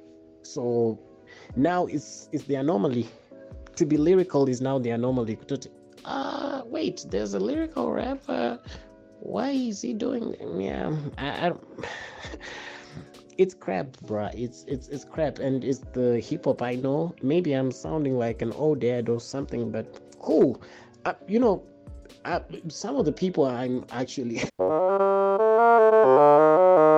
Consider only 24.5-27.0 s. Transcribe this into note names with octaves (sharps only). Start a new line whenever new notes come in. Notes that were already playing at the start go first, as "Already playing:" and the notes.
F#2
D#3
F#3
G3
G3
A3
A#3
A3
A3
C3
D3
D#3
F#3
D#3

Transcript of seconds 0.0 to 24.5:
So now it's it's the anomaly. To be lyrical is now the anomaly. Ah uh, wait there's a lyrical rapper why is he doing yeah I, I it's crap bruh. It's it's it's crap. And it's the hip-hop i know. Maybe i'm sounding like an old dad or something but cool uh, you know uh, some of the people I'm actually